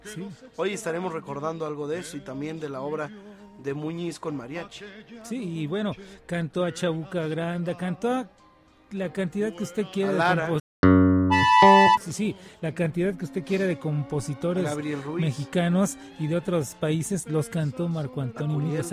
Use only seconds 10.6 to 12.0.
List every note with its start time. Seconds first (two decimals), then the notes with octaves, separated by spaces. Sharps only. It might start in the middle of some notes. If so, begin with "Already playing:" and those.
10.83 F#2
11.31 A5 B5
11.62 G3